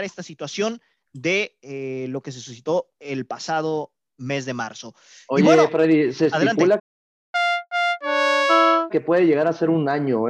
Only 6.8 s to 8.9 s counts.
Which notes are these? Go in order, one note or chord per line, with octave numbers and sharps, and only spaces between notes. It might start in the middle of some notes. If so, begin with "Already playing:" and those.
F5
F5
D4 C#5
E4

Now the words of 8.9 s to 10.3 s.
que puede llegar a ser un año,